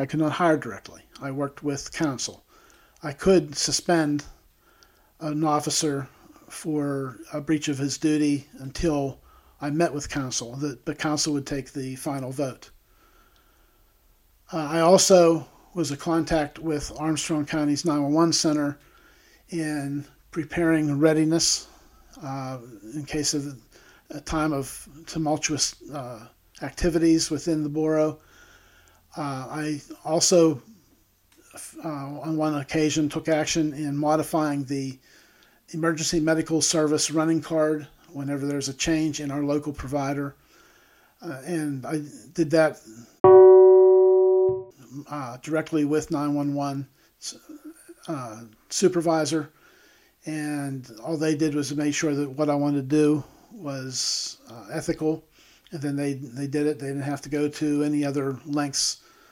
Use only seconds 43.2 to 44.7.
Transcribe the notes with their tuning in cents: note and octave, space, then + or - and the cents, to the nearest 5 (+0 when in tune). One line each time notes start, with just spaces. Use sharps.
F#4 +20 D5 -20 B5 -45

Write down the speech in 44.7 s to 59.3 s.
uh, directly with 911 uh, supervisor, and all they did was make sure that what I wanted to do was uh, ethical, and then they they did it. They didn't have to go to any other lengths.